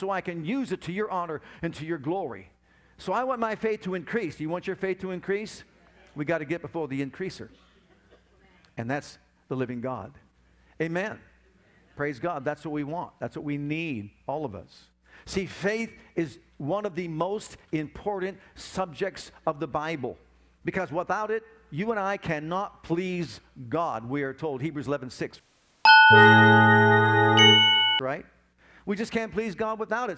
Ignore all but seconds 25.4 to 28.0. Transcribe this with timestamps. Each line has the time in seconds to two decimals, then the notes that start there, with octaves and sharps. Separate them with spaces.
25.85 A5 F#6 G7
26.10 A2 G#4 A#6
27.37 C#7 F#7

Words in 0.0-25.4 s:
so I can use it to your honor and to your glory. So I want my faith to increase. Do you want your faith to increase? We got to get before the increaser. And that's the living God. Amen. Praise God. That's what we want. That's what we need, all of us. See, faith is one of the most important subjects of the Bible. Because without it, you and I cannot please God, we are told, Hebrews 11 6,